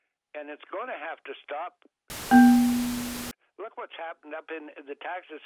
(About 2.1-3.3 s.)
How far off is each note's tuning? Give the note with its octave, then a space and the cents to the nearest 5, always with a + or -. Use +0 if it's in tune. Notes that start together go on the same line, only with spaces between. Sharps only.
B3 -30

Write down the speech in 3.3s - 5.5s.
Look what's happened up in the taxes.